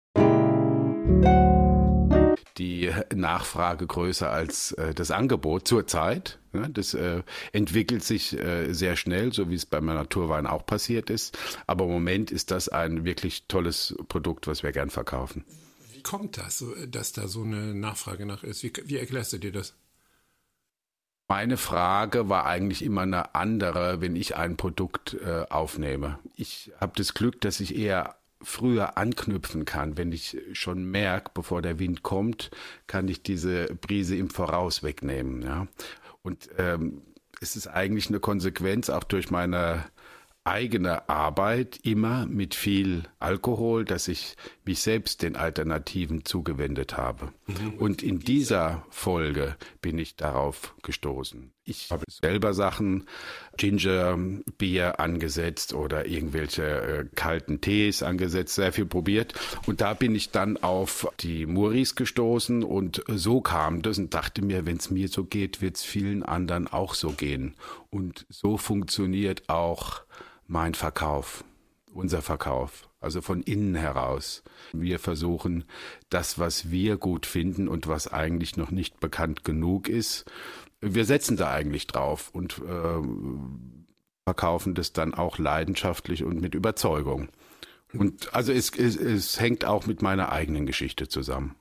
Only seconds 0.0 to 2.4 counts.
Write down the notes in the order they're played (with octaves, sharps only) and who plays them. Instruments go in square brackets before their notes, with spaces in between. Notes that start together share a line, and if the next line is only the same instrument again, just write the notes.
[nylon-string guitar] A#2 C#3 G4 [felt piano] G#3 E4
[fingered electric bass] A1 D2 F#3
[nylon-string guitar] C5 F#5
[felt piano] D4 D#4 F#4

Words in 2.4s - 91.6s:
die Nachfrage größer als äh, das Angebot zurzeit. Das äh, entwickelt sich äh, sehr schnell, so wie es beim Naturwein auch passiert ist. Aber im Moment ist das ein wirklich tolles Produkt, was wir gern verkaufen. Wie kommt das, dass da so eine Nachfrage nach ist? Wie, wie erklärst du dir das? Meine Frage war eigentlich immer eine andere, wenn ich ein Produkt äh, aufnehme. Ich habe das Glück, dass ich eher früher anknüpfen kann. Wenn ich schon merke, bevor der Wind kommt, kann ich diese Brise im Voraus wegnehmen. Ja? Und ähm, es ist eigentlich eine Konsequenz auch durch meine eigene Arbeit immer mit viel Alkohol, dass ich mich selbst den Alternativen zugewendet habe. Mhm. Und in dieser Folge bin ich darauf gestoßen. Ich habe selber Sachen, Ginger, Bier angesetzt oder irgendwelche äh, kalten Tees angesetzt, sehr viel probiert. Und da bin ich dann auf die Muris gestoßen und so kam das und dachte mir, wenn es mir so geht, wird es vielen anderen auch so gehen. Und so funktioniert auch mein Verkauf, unser Verkauf, also von innen heraus. Wir versuchen das, was wir gut finden und was eigentlich noch nicht bekannt genug ist, wir setzen da eigentlich drauf und äh, verkaufen das dann auch leidenschaftlich und mit Überzeugung. Und also es, es, es hängt auch mit meiner eigenen Geschichte zusammen.